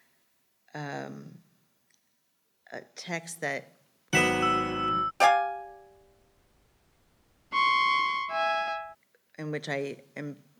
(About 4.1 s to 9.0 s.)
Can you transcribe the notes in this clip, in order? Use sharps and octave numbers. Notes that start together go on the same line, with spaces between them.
G#1 D#3 F#3 B3 E5 F#5
E6
G4 D5 F5 G#5
C6 C#6
E5 G#5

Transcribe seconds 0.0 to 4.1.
um, a text that